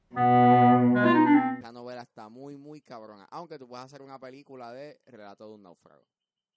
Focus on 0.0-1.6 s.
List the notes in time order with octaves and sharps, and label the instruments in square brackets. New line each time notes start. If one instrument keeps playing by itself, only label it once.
[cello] B2 [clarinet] B3
[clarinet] G#3
F4
D#4
D4
C4